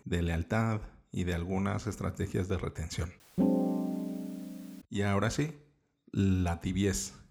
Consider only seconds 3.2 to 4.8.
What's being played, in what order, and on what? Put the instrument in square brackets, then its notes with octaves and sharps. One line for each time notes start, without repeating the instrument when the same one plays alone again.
[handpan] F#3 G#3 C4 D4